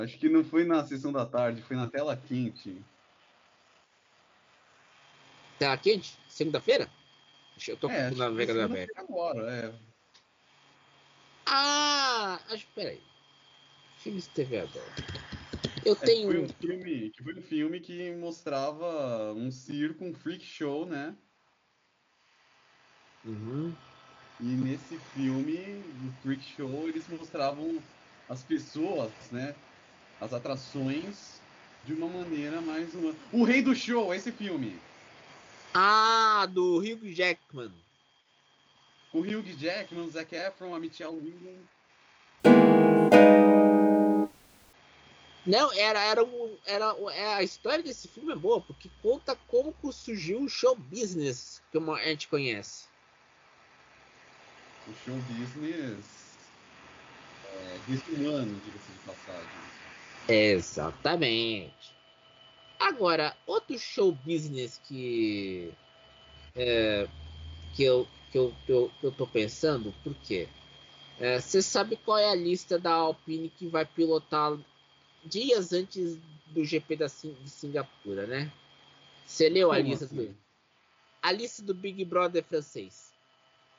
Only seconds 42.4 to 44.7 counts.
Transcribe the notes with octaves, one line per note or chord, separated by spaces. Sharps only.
D#3 E3 G#3 A#3 B3 E4
G3 G#3 D#4 B4 D#5 F5